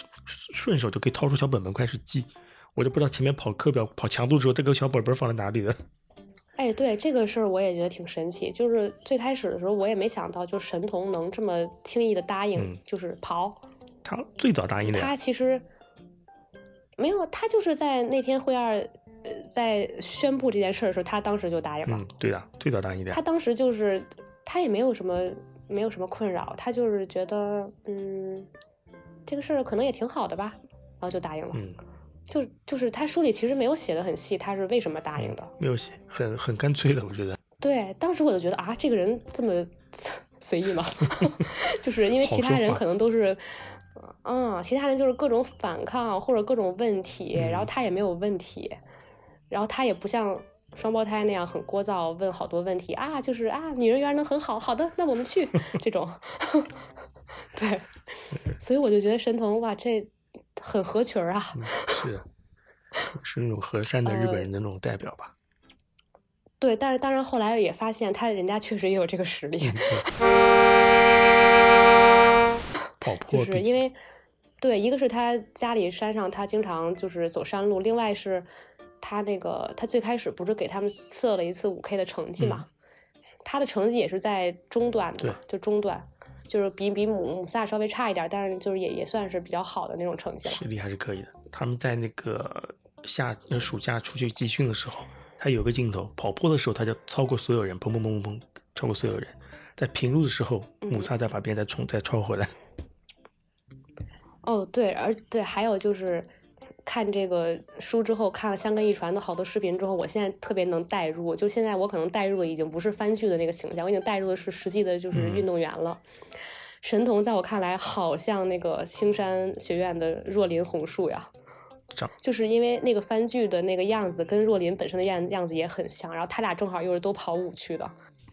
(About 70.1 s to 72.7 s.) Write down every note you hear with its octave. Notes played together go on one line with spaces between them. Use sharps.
G3 A#3 G4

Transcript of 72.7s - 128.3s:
就是因为对，一个是他家里山上他经常就是走山路，另外是 他那个他最开始不是给他们测了一次五 K 的成绩嘛？他的成绩也是在中段的，就中段，就是比比姆姆萨稍微差一点，但是就是也也算是比较好的那种成绩了，实力还是可以的。他们在那个。夏呃暑假出去集训的时候，他有个镜头，跑坡的时候他就超过所有人，砰砰砰砰砰，超过所有人。在平路的时候，姆萨再把别人再冲再超回来。哦，对，而对，还有就是看这个书之后，看了香根一传的好多视频之后，我现在特别能代入。就现在我可能代入的已经不是番剧的那个形象，我已经代入的是实际的，就是运动员了。神童在我看来，好像那个青山学院的若林红树呀。长就是因为那个番剧的那个样子跟若琳本身的样样子也很像，然后他俩正好又是都跑舞去的，